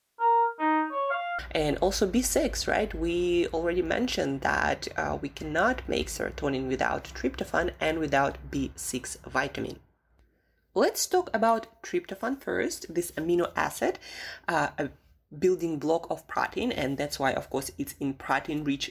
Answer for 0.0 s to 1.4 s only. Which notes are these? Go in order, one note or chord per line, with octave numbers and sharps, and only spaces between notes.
A#4
D#4
C#5
F5